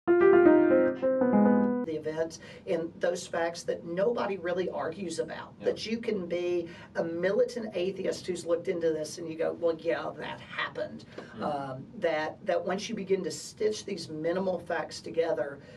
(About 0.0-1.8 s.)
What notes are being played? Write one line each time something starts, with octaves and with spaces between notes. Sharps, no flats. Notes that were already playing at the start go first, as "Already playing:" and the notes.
F4
G4
F4
D#4
C4
C4
B3
G#3
B3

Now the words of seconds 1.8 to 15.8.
the events and those facts that nobody really argues about Yeah. that you can be a militant atheist who's looked into this and you go well yeah that happened um, that that once you begin to stitch these minimal facts together